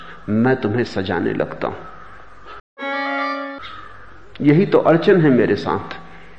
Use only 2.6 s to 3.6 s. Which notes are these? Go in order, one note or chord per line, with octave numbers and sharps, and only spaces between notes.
C#4 C#5
D5
F5
D5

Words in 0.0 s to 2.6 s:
मैं तुम्हें सजाने लगता हूँ।